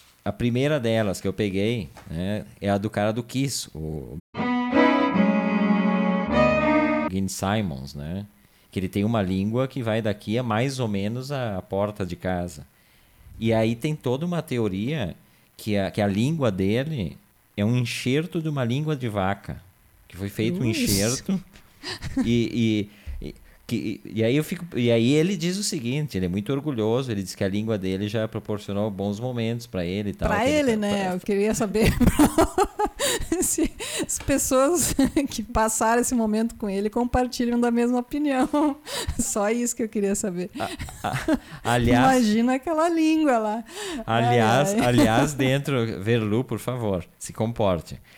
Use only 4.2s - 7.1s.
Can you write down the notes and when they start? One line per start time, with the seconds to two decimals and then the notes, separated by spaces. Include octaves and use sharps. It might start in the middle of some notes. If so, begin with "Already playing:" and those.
4.36 B3
4.73 B3 C#4 D#4 E4 B4
5.13 F#3 G#3 A3 C#4
6.29 D2 B3 D5 D#5
6.58 A#3 D4 D#4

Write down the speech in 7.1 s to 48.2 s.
Gene Simons, né? que ele tem uma língua que vai daqui a mais ou menos a, a porta de casa. E aí tem toda uma teoria que a, que a língua dele é um enxerto de uma língua de vaca. Que foi feito um enxerto. e, e que, e, aí eu fico, e aí ele diz o seguinte, ele é muito orgulhoso, ele diz que a língua dele já proporcionou bons momentos para ele e tal. Para ele, ele, né? Pra... Eu queria saber se as pessoas que passaram esse momento com ele compartilham da mesma opinião. Só isso que eu queria saber. aliás, imagina aquela língua lá. Aliás, ai, ai. aliás, dentro Verlu, por favor, se comporte.